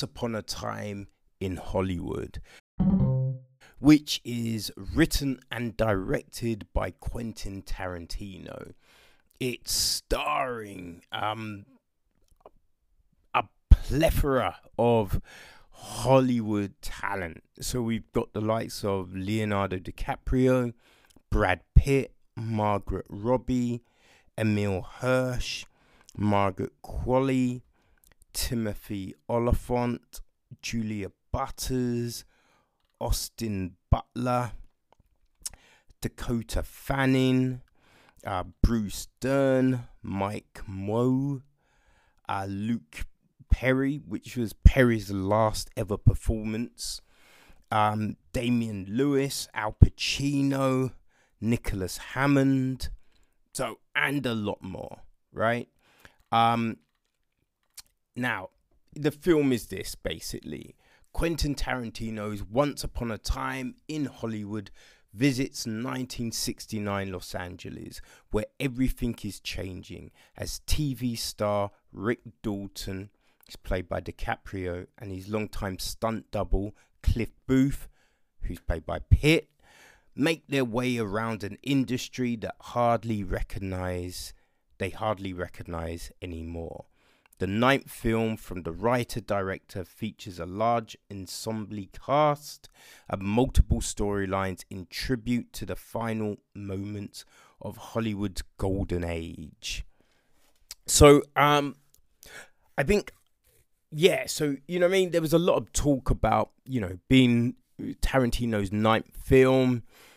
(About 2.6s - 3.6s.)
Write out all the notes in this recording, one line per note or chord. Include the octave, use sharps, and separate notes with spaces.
F#3
G3
C3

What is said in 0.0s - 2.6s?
Upon a Time in Hollywood,